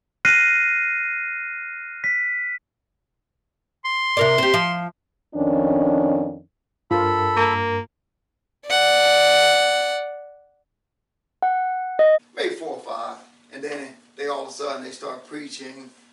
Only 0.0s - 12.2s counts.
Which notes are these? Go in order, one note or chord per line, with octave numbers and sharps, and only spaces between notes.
F6 F#6 A#6 C7 D#7
B6
C6
C3 A#4 D5
C4 G4
F3
F2 D#3 C#4 D4
G2 F4 A4 A#4 B5
A#3
D5 F#5
F#5
D#5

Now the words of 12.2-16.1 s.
maybe four or five, and then they all of a sudden they start preaching,